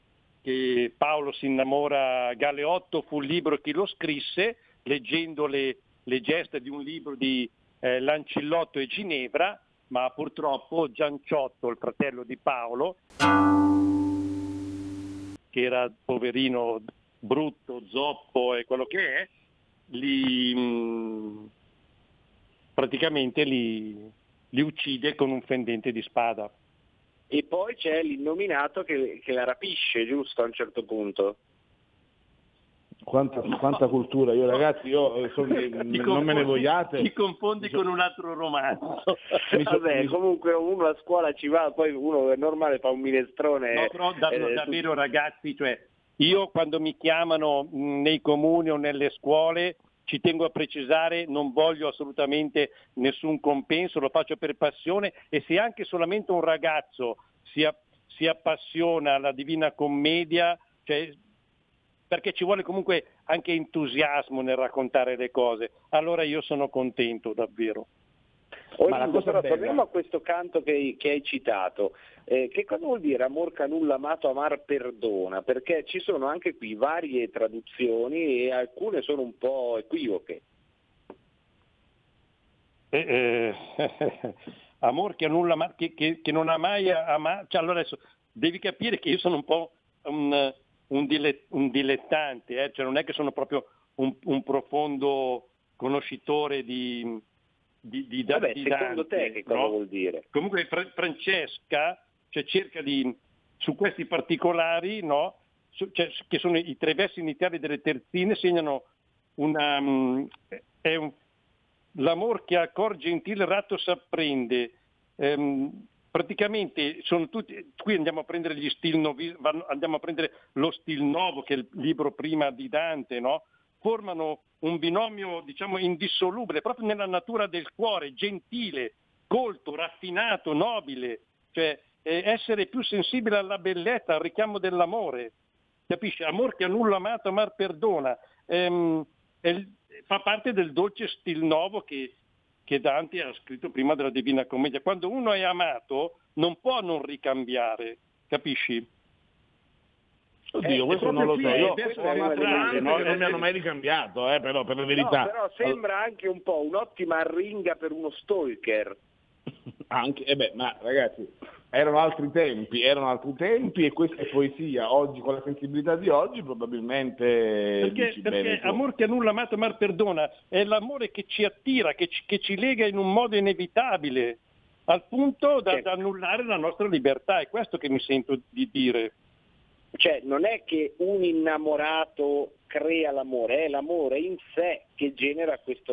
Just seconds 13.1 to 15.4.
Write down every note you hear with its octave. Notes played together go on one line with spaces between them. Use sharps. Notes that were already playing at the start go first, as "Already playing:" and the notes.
G2 C#4 D4 E5 F5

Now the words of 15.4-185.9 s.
che era poverino brutto, zoppo e quello che è li, mh, praticamente li, li uccide con un fendente di spada. E poi c'è l'innominato che, che la rapisce, giusto, a un certo punto. Quanta, quanta cultura, io ragazzi, io eh, so che, Ti non me ne confondi- vogliate. Ti confondi con un altro romanzo. Vabbè, comunque uno a scuola ci va, poi uno è normale fa un minestrone. No, però da- eh, davvero ragazzi, cioè, io quando mi chiamano mh, nei comuni o nelle scuole ci tengo a precisare, non voglio assolutamente nessun compenso, lo faccio per passione e se anche solamente un ragazzo si, a- si appassiona alla Divina Commedia, cioè, perché ci vuole comunque anche entusiasmo nel raccontare le cose, allora io sono contento davvero. Cosa però bella- torniamo a questo canto che, hai- che hai citato. Eh, che cosa vuol dire amor che a nulla amato, amar perdona? Perché ci sono anche qui varie traduzioni e alcune sono un po' equivoche. Eh, eh, amor che, nulla che, che- che non ha mai amato. Cioè, allora adesso devi capire che io sono un po' un, un dile- un dilettante, eh, cioè non è che sono proprio un, un profondo conoscitore di, di, di, Vabbè, di secondo Dante, te che cosa no? vuol dire? Comunque Fra- Francesca cioè, cerca di, su questi particolari, no? Su- cioè, che sono i tre versi iniziali delle terzine, segnano una, mm, è un- l'amor che a cor gentil ratto s'apprende. Ehm, praticamente sono tutti, qui andiamo a prendere gli stil novi, andiamo a prendere lo stil nuovo che è il libro prima di Dante, no? Formano un binomio diciamo indissolubile proprio nella natura del cuore, gentile, colto, raffinato, nobile, cioè eh, essere più sensibile alla bellezza, al richiamo dell'amore, capisci? Amor che a nulla amato, amar perdona, Ehm, è fa parte del dolce stil nuovo che, che Dante ha scritto prima della Divina Commedia. Quando uno è amato non può non ricambiare, capisci? Oddio, Eh, questo non lo so. Io cose, no? non mi hanno mai ricambiato, eh, però per la verità. No, però sembra anche un po' un'ottima arringa per uno stalker. Anche, eh beh, ma ragazzi, erano altri tempi, erano altri tempi e questa è poesia. Oggi, con la sensibilità di oggi, probabilmente... Perché, perché amor che nulla amato mar perdona è l'amore che ci attira, che ci, che ci lega in un modo inevitabile, al punto da, da annullare la nostra libertà. È questo che mi sento di dire. Cioè, non è che un innamorato crea l'amore, è l'amore in sé che genera questo